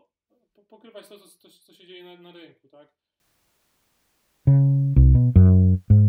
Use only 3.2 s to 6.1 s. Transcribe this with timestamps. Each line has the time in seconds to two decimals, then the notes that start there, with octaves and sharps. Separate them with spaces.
4.47 C#3
4.96 C2
5.15 B2
5.36 F#2
5.90 G#2